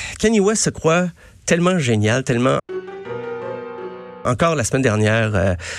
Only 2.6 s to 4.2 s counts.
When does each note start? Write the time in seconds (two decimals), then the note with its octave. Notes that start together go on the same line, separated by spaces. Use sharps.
2.69 F#3 F#4
2.87 G4
3.05 B2 A#4
3.24 A#4
3.42 B2 C5
3.78 F#3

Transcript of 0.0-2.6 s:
Kanye West se croit tellement génial, tellement.